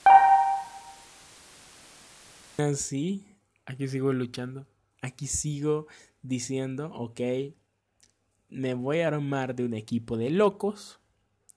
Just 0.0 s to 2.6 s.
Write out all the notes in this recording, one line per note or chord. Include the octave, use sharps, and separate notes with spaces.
G5 A#5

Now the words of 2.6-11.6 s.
así, aquí sigo luchando. Aquí sigo diciendo, ok, me voy a armar de un equipo de locos